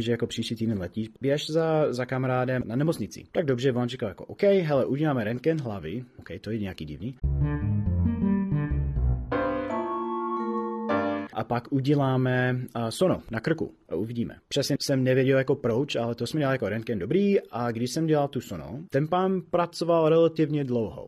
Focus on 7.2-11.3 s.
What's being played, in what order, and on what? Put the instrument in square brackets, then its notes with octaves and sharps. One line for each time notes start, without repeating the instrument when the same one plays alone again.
[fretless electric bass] C#2
D3
G#2
F2
A#3
G3
D3
C#2
B1
[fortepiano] G2 B3 C5
[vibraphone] A#3 A5 [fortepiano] E4 [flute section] F4 C#6
[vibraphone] A3 A#4
[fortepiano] G2 D5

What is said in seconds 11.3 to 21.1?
a pak uděláme uh, sono na krku a uvidíme. Přesně jsem nevěděl jako proč, ale to jsme dělali jako rentgen dobrý a když jsem dělal tu sono, ten pán pracoval relativně dlouho.